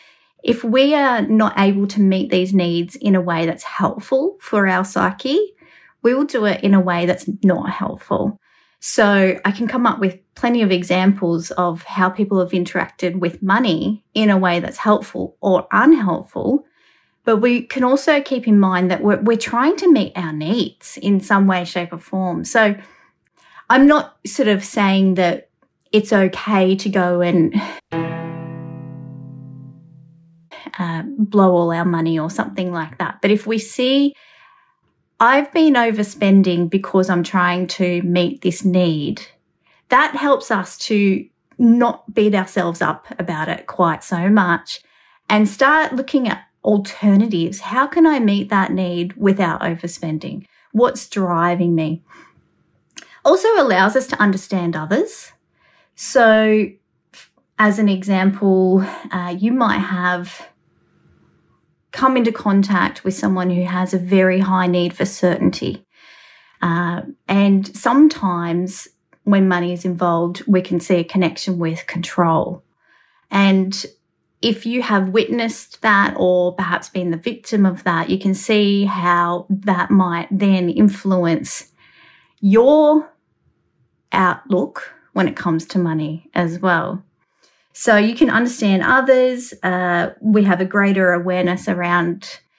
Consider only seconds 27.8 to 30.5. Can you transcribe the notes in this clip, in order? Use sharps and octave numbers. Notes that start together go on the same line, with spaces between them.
C3 E3 G#3